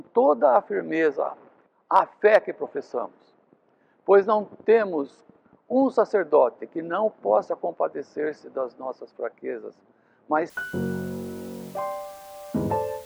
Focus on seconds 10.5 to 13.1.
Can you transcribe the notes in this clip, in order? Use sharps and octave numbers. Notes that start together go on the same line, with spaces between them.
F#6
F#1 F#3 A#3
D5 G5 C6
G1 E2 G#2
A4 C5 D5 A5